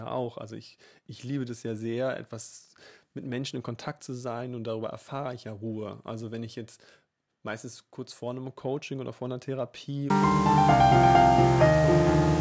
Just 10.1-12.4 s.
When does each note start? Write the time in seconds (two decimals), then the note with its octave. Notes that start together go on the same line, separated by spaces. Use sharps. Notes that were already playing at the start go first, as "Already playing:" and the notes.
Already playing: D3 G3 A#5
10.22 D#2 C6
10.46 D3 G3 A5
10.58 G5
10.68 C2 F5
10.80 G5
10.91 C3 F3 F5
11.03 G5
11.15 C2 F5
11.38 C3 F3
11.60 D#2 D#5
11.83 D3 F3
12.07 D#2